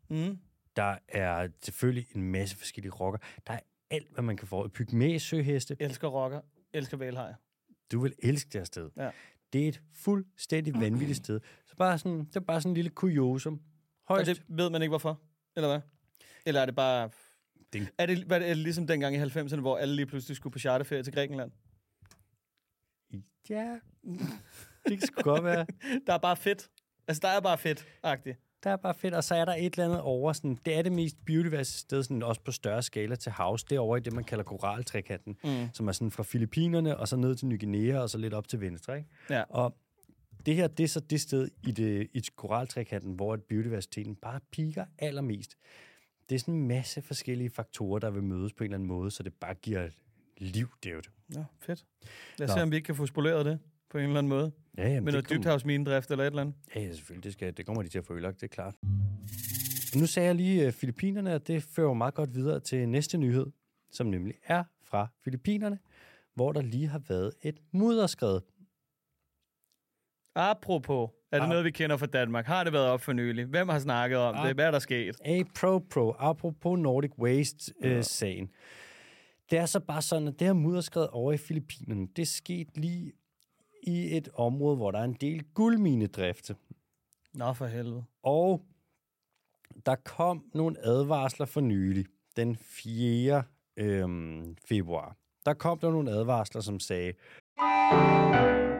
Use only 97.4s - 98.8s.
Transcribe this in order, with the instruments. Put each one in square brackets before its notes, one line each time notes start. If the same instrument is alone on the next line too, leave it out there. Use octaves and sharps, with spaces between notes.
[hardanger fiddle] D4 G5 [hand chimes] B5 D#6
[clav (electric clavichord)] F2 D3 [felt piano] F#4 G4 D#5
[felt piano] C#2 [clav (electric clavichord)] B3 F#5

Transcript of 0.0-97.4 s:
Mm. Der er selvfølgelig en masse forskellige rokker. Der er alt, hvad man kan få. Pygmæsøheste. Elsker rocker. Elsker valhajer. Du vil elske det her sted. Ja. Det er et fuldstændig vanvittigt sted. Så bare sådan, det er bare sådan en lille kuriosum. Og Højst. det ved man ikke, hvorfor? Eller hvad? Eller er det bare... Det- Er det, er det ligesom dengang i 90'erne, hvor alle lige pludselig skulle på charterferie til Grækenland? Ja, det kan sgu godt være. Der er bare fedt. Altså, der er bare fedt-agtigt. Der er bare fedt, og så er der et eller andet over, sådan, det er det mest biodiverse sted, sådan, også på større skala til havs, det er over i det, man kalder koraltrekanten, mm. som er sådan fra Filippinerne, og så ned til Ny Guinea, og så lidt op til venstre. Ikke? Ja. Og det her, det er så det sted i, det, i koraltrekanten, hvor biodiversiteten bare piker allermest. Det er sådan en masse forskellige faktorer, der vil mødes på en eller anden måde, så det bare giver liv, det. Nå, fedt. Lad os Nå. se, om vi ikke kan få spoleret det på en eller anden måde. Ja, jamen, Med det noget kommer- dybthavsminedrift eller et eller andet. Ja, ja, selvfølgelig. Det, skal, det kommer de til at få ødelagt, det er klart. Nu sagde jeg lige uh, Filippinerne, og det fører meget godt videre til næste nyhed, som nemlig er fra Filippinerne, hvor der lige har været et mudderskred. Apropos Er det noget, vi kender fra Danmark? Har det været op for nylig? Hvem har snakket om det? Hvad er der sket? A pro pro, apropos Nordic Waste-sagen. Øh, det er så bare sådan, at det her mudderskred over i Filippinerne, det er sket lige i et område, hvor der er en del guldminedrift. Nå, for helvede. Og der kom nogle advarsler for nylig, den 4. Øhm, februar. Der kom der nogle advarsler, som sagde,